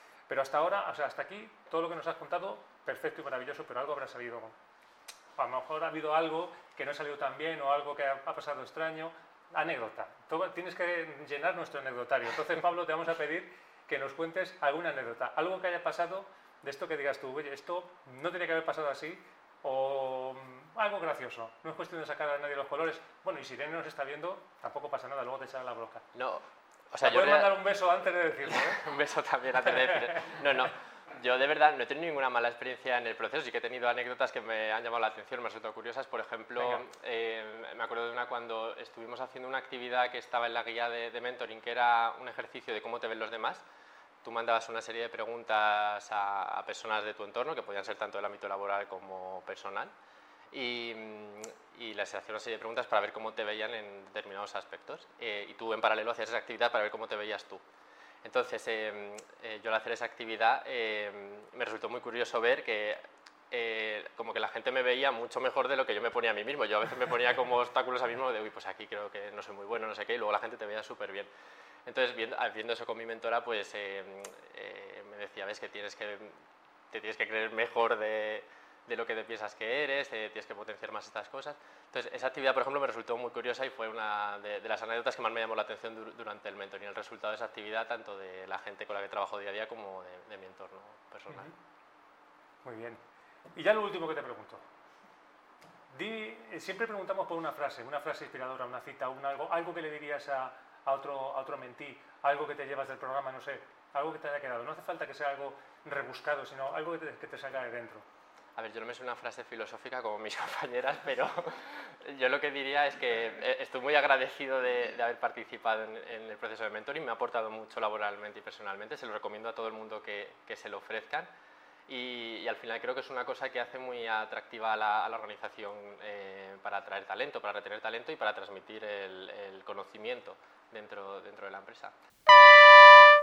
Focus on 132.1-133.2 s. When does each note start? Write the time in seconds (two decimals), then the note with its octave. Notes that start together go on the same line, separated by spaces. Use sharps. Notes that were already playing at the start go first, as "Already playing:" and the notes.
132.29 D5 B5